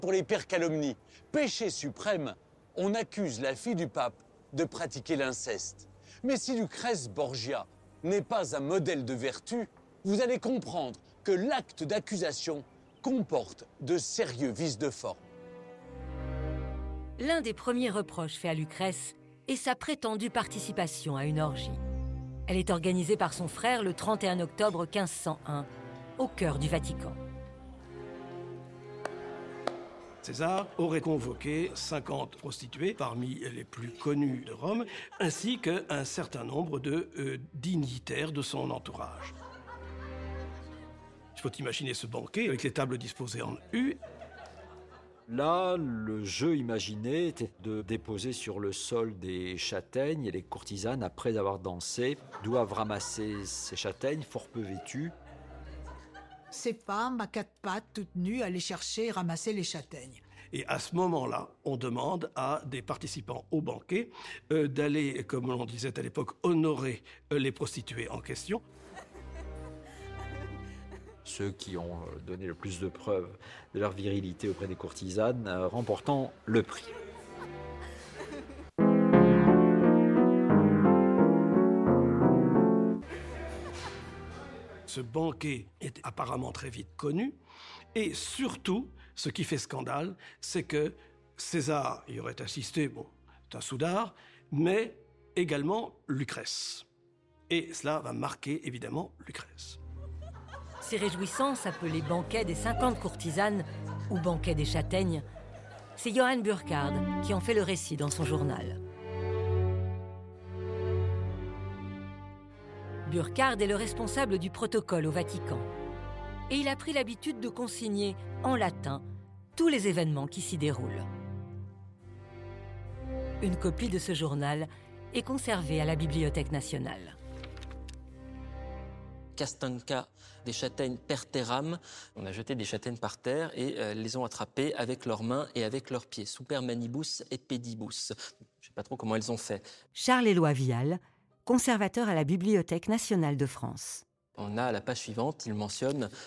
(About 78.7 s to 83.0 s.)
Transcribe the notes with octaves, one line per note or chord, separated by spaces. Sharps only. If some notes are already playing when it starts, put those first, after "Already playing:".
E3 G#3 C4
D2 C#3 F3 G#3
F3 A3 D4 F#4
F3 A#3 D#4
F#3 B3 E4
G2 D#3 G#3
G3 C4 F4 A4
E3 G#3 C#4 F4 A#4
F#3 A3 C#4 F#4
F2 C#3 F3 A#3
C3 D#3 F#3 B3 E4
F3 A3 C#4 F#4 A4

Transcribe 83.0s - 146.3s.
Ce banquet est apparemment très vite connu. Et surtout, ce qui fait scandale, c'est que César y aurait assisté, bon, c'est un soudard, mais également Lucrèce. Et cela va marquer évidemment Lucrèce. Ces réjouissances, appelées banquet des 50 courtisanes ou banquet des châtaignes, c'est Johann Burkhard qui en fait le récit dans son journal. Burkhard est le responsable du protocole au Vatican. Et il a pris l'habitude de consigner en latin tous les événements qui s'y déroulent. Une copie de ce journal est conservée à la Bibliothèque nationale. Castanca, des châtaignes per terram. On a jeté des châtaignes par terre et euh, les ont attrapées avec leurs mains et avec leurs pieds. Super manibus et pedibus. Je sais pas trop comment elles ont fait. Charles-Éloi Vial, conservateur à la Bibliothèque nationale de France. On a la page suivante, il mentionne